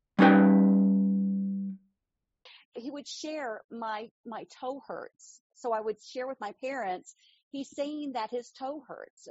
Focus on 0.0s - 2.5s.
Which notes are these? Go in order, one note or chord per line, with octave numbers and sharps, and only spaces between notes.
G3 C#4 D#4 B4 G5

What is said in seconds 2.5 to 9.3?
He would share my, my toe hurts. So I would share with my parents, he's saying that his toe hurts.